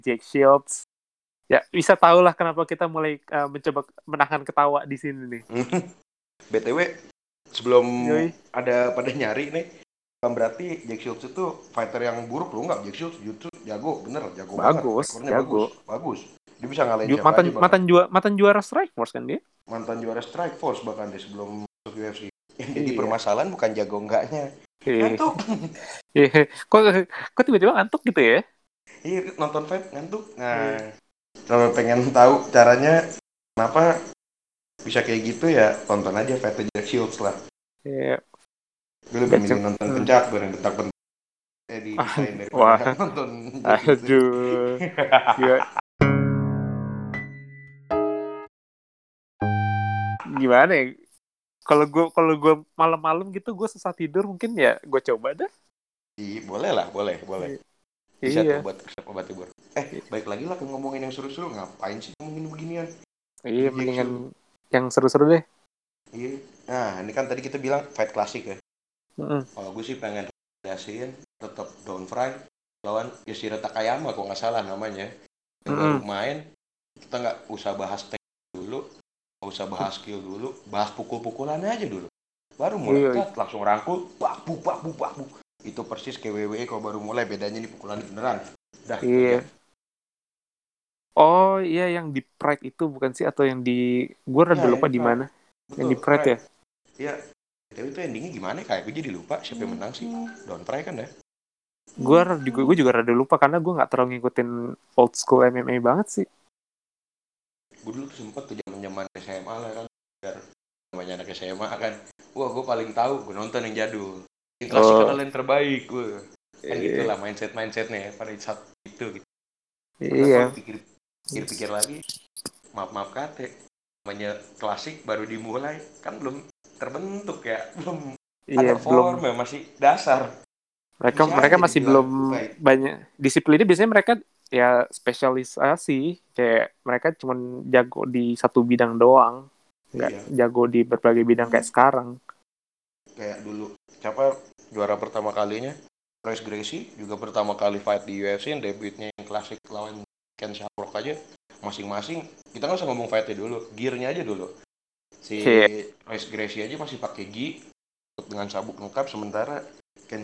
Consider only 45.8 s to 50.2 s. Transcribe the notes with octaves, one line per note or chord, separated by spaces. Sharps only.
G#1 C#3
B6
D#4 G#4 E5
G#2 G5